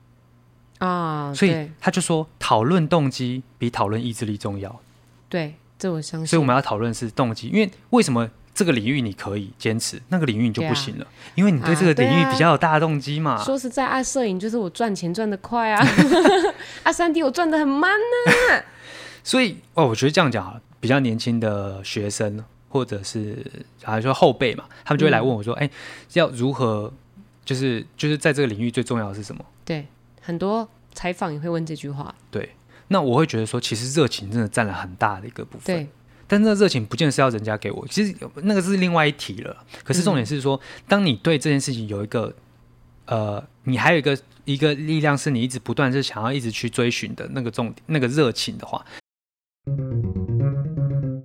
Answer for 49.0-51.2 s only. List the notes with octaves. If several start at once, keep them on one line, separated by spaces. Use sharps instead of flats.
C#3
C3
A#2
F#2
F#2
A#2
C#3
C#3
D#3
C#3
C#3
C3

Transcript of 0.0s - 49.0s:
啊，所以他就说，讨论动机比讨论意志力重要。对，这我相信。所以我们要讨论是动机，因为为什么这个领域你可以坚持，那个领域你就不行了？啊、因为你对这个领域比较有大动机嘛。啊啊、说实在，啊，摄影就是我赚钱赚得快啊，啊，三 D 我赚得很慢呢、啊。所以哦，我觉得这样讲好了，比较年轻的学生或者是还是说后辈嘛，他们就会来问我说：“哎、嗯，要如何？”就是就是在这个领域最重要的是什么？对，很多采访也会问这句话。对，那我会觉得说，其实热情真的占了很大的一个部分。对，但是那热情不见得是要人家给我，其实那个是另外一题了。可是重点是说，嗯、当你对这件事情有一个呃，你还有一个一个力量，是你一直不断是想要一直去追寻的那个重点，那个热情的话，